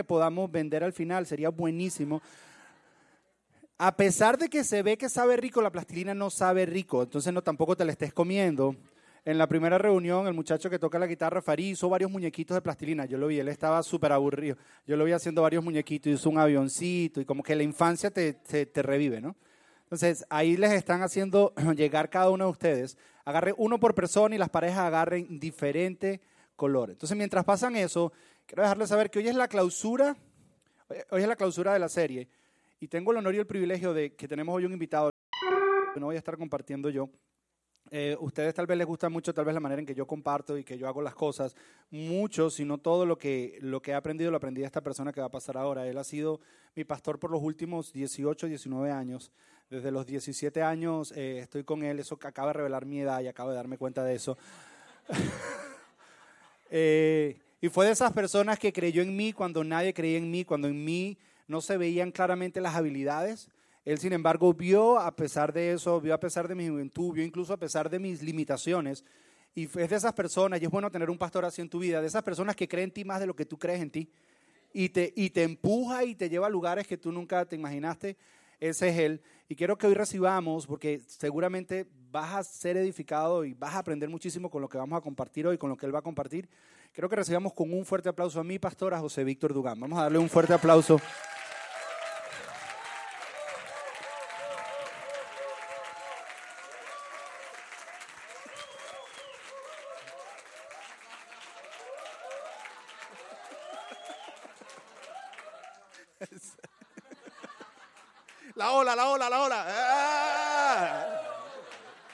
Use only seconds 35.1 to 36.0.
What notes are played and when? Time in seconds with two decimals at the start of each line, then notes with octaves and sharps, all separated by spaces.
35.33 B5
35.42 F#4
35.51 G4